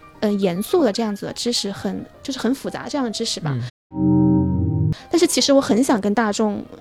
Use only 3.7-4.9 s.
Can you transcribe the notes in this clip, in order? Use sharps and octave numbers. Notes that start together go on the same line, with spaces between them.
F2 C3 F#3 C4 D#4
F#2 A2 D#3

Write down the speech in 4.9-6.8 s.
但是其实我很想跟大众，